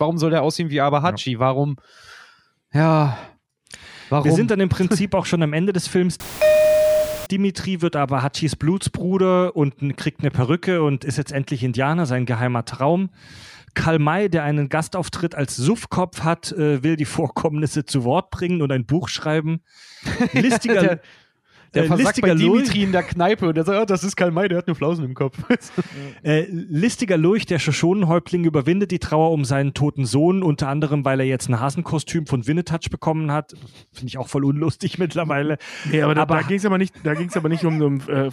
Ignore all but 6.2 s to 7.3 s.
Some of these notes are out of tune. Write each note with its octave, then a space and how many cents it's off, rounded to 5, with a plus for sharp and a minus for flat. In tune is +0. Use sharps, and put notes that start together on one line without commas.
D#5 -20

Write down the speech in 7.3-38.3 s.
Dimitri wird aber Hachis Blutsbruder und kriegt eine Perücke und ist jetzt endlich Indianer, sein geheimer Traum. Karl May, der einen Gastauftritt als Suffkopf hat, äh, will die Vorkommnisse zu Wort bringen und ein Buch schreiben. Listiger, der, der äh, versagt bei listiger Lurch- Dimitri in der Kneipe und der sagt, oh, das ist Karl May, der hat nur Flausen im Kopf. Äh, listiger Lurch, der Shoshonenhäuptling, überwindet die Trauer um seinen toten Sohn, unter anderem, weil er jetzt ein Hasenkostüm von Winnetouch bekommen hat. Finde ich auch voll unlustig mittlerweile. Nee, aber da, da ging es aber nicht, da ging's aber nicht um, um äh,